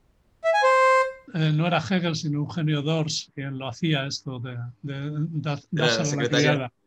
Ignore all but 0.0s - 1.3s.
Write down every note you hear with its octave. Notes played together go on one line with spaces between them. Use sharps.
E5
G#5
C5